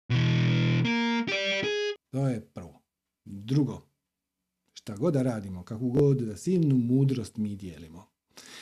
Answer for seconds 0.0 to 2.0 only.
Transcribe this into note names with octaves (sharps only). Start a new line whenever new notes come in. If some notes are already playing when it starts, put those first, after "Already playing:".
B2 E3
A#3
G4 D5
G#4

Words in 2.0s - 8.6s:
To je prvo. Drugo, šta god da radimo, kakvu god da silnu mudrost mi dijelimo,